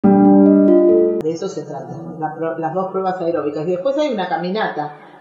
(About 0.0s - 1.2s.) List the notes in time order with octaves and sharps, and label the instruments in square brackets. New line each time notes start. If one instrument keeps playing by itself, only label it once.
[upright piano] G3 [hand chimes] D4
[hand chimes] D4
D#5
F4
[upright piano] A3 [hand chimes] A4